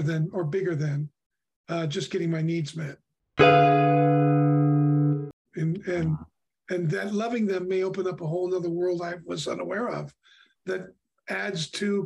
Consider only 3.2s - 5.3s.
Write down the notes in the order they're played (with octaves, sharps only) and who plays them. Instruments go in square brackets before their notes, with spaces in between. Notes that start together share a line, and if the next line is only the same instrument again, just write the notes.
[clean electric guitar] D3 G#4 B4 F5